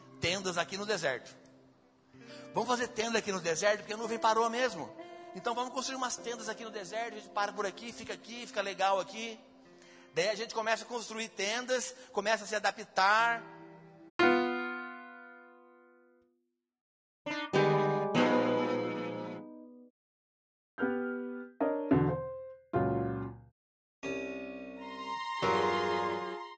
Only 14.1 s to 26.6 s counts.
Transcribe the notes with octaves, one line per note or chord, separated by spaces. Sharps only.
B3 F4
D4 D#4
D3 G3 G#3 B3 G4
A#2 F3 G#3 B3 D#4
B3 G4 B4 F6 G6
D4 A#4 C#5 D#5
E2 B2 D3
C5
C#2 A#2 C#3 F#3 F4
C2 C#4
A#5 C6
E2 G2 F#3 F4 G#4 A#4